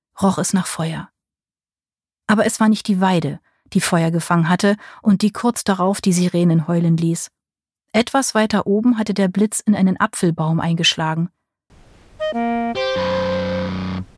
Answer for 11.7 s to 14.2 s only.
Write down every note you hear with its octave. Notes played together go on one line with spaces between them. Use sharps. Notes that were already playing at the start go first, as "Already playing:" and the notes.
D#5
A#3
G4 C5
F#2 B4